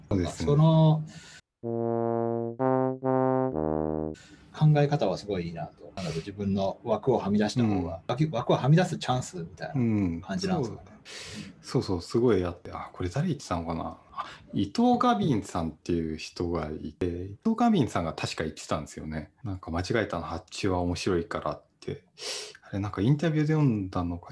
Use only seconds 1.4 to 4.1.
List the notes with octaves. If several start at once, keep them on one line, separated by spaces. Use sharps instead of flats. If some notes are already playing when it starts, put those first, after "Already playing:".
A#2
C3
C3
D#2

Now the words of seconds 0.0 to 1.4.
そうですねその